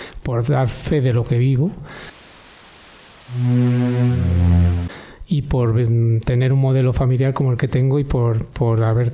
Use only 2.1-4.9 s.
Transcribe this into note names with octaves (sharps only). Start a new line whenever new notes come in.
B2
F2